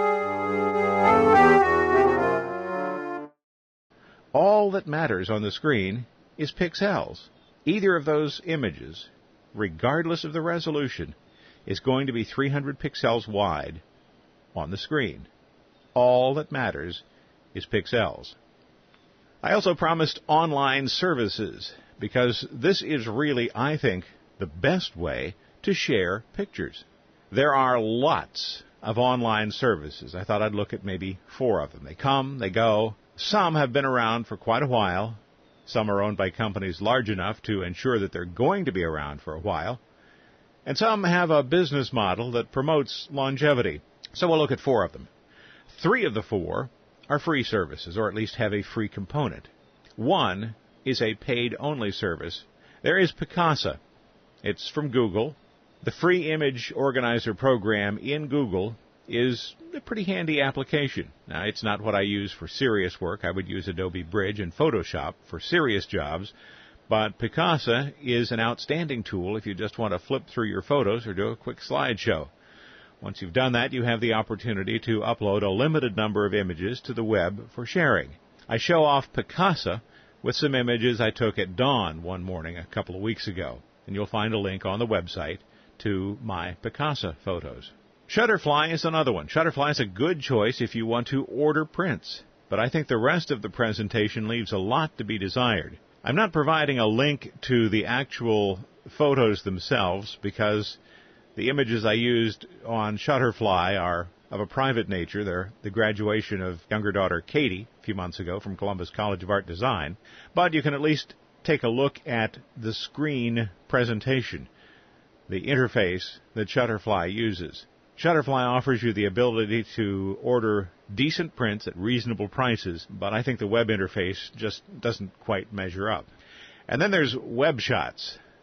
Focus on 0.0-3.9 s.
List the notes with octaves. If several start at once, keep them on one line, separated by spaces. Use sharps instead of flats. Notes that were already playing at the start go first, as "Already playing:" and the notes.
Already playing: G3 G#4
G2
G3
G2
E2 A4
E2 G4
E2 F#4
C3
G4
F#4
F#2 F4
F#3
D3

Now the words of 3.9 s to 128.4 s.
All that matters on the screen is pixels. Either of those images, regardless of the resolution, is going to be 300 pixels wide on the screen all that matters is pixels. I also promised online services because this is really, I think, the best way to share pictures. There are lots of online services. I thought I'd look at maybe four of them. They come, they go. Some have been around for quite a while. Some are owned by companies large enough to ensure that they're going to be around for a while. And some have a business model that promotes longevity. So we'll look at four of them. Three of the four are free services, or at least have a free component. One is a paid only service. There is Picasa. It's from Google. The free image organizer program in Google is a pretty handy application. Now, it's not what I use for serious work. I would use Adobe Bridge and Photoshop for serious jobs. But Picasa is an outstanding tool if you just want to flip through your photos or do a quick slideshow. Once you've done that, you have the opportunity to upload a limited number of images to the web for sharing. I show off Picasa with some images I took at dawn one morning a couple of weeks ago, and you'll find a link on the website to my Picasa photos. Shutterfly is another one. Shutterfly is a good choice if you want to order prints, but I think the rest of the presentation leaves a lot to be desired. I'm not providing a link to the actual photos themselves because the images I used on Shutterfly are of a private nature. They're the graduation of younger daughter Katie a few months ago from Columbus College of Art Design. But you can at least take a look at the screen presentation, the interface that Shutterfly uses. Shutterfly offers you the ability to order decent prints at reasonable prices, but I think the web interface just doesn't quite measure up. And then there's WebShots.